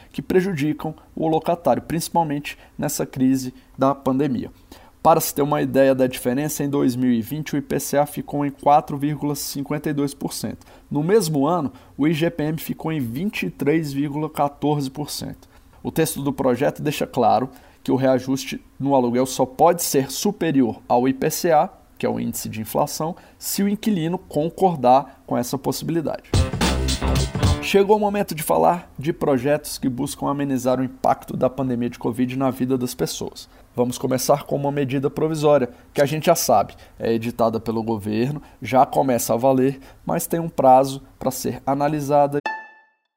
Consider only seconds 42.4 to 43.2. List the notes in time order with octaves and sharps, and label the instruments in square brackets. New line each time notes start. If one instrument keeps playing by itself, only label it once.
[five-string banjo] A5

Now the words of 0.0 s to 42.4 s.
que prejudicam o locatário, principalmente nessa crise da pandemia. Para se ter uma ideia da diferença, em 2020 o IPCA ficou em 4,52%. No mesmo ano, o IGPM ficou em 23,14%. O texto do projeto deixa claro que o reajuste no aluguel só pode ser superior ao IPCA, que é o índice de inflação, se o inquilino concordar com essa possibilidade. Chegou o momento de falar de projetos que buscam amenizar o impacto da pandemia de Covid na vida das pessoas. Vamos começar com uma medida provisória, que a gente já sabe, é editada pelo governo, já começa a valer, mas tem um prazo para ser analisada